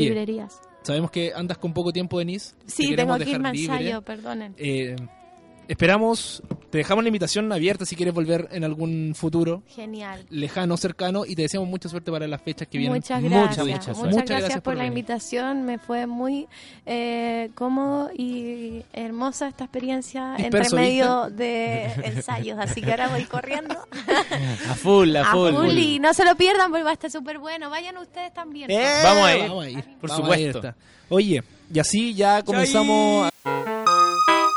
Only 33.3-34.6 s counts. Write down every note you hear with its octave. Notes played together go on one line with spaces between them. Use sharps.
C#3 A#4 B4
A3
F3 D#6
E4 G4 D#5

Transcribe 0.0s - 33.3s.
librerías. Sabemos que andas con poco tiempo, Denise. Sí, tengo que irme ensayo, perdonen. Eh, esperamos, te dejamos la invitación abierta si quieres volver en algún futuro Genial. lejano, cercano y te deseamos mucha suerte para las fechas que vienen. Muchas Mucha, gracias. mucha Muchas, suerte. Muchas gracias, por, la venir. invitación. Me fue muy eh, cómodo y hermosa esta experiencia Disperso, entre medio de ensayos. Así que ahora voy corriendo A full, a a full. full y no se lo pierdan porque va a estar súper bueno. Vayan ustedes también. Eh, Vamos a ir. Vamos a ir, Por vamos a ir, supuesto. Oye, y así ya comenzamos Chay.